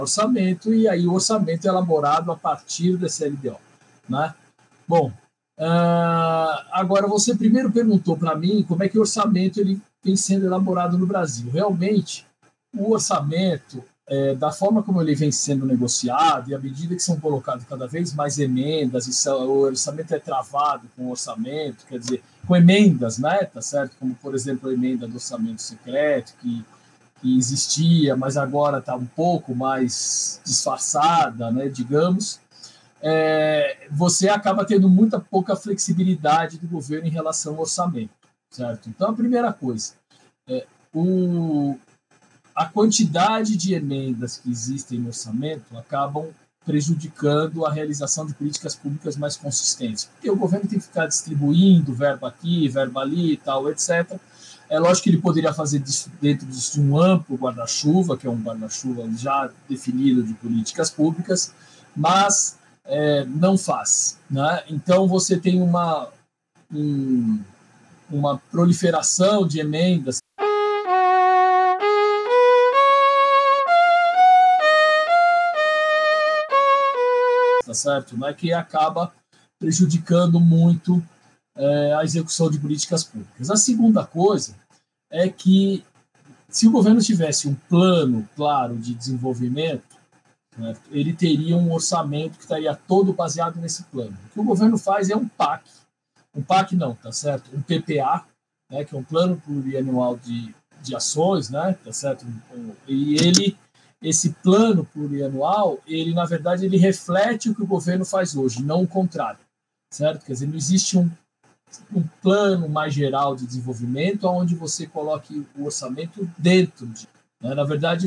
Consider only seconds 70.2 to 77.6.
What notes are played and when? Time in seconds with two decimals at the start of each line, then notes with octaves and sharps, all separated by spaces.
70.39 G#4
70.87 F#4
71.81 G#4
72.28 B4
72.74 C#5
73.68 F5
74.16 F#5
74.62 D#5
75.09 F5
75.55 D#5
76.50 C#5
76.96 B4